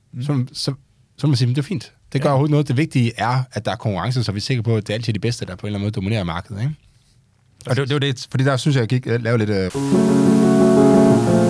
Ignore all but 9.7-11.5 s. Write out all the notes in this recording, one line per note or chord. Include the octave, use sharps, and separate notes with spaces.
C#3
F#3 A3
C#3
F#3 A3
C#3 F#4
F#3 A3
C#3 G#4
F#3 A3
A#2
F3 A3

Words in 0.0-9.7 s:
Mm. Så, så, så må man sige, at det er fint. Det gør Ja. overhovedet noget. Det vigtige er, at der er konkurrence, så vi er sikre på, at det er altid de bedste, der på en eller anden måde dominerer markedet. Ikke? Og det, det var det, fordi der synes jeg, jeg gik øh, lavede lidt øh,